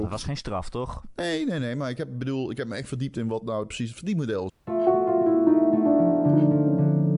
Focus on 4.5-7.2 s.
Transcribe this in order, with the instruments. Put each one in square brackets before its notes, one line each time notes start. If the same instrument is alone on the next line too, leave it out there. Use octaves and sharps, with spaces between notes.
[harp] A3 [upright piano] F4
[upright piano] F#4
[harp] A3
[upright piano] F4
[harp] A3
[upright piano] E4
[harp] A3 [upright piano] D#4
[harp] A3
[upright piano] D4
[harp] F3
[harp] D3 [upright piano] D4
[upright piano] D#4
D4
[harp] F3
[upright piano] C#4
[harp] D3 [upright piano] D4